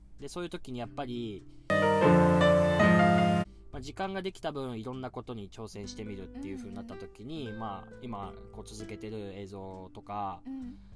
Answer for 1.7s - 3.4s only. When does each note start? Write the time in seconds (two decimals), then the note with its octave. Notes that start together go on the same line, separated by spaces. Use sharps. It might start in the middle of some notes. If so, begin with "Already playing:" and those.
Already playing: G2 D#3 C5 D5 D#5
1.82 A#4
2.01 F2 D3 F3 C5
2.41 D5
2.79 G#2 F3 D#5
2.99 F5
3.18 F5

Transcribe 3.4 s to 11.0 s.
まあ、時間ができた分いろんなことに挑戦してみるっていう風になった時に、まあ、今こう続けてる映像とか、うん